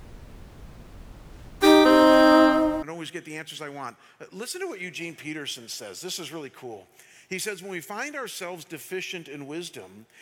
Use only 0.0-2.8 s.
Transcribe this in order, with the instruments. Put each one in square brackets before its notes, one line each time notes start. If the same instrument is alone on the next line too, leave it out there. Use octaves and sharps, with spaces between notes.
[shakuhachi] D#4 [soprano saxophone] G4
[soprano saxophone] C4